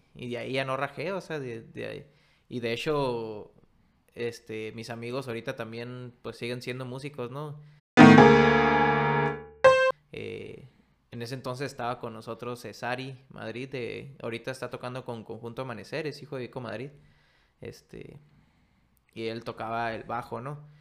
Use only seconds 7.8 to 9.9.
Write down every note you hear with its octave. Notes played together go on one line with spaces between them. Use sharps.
A2 D#3 B3
D2 A#3 G#4
C5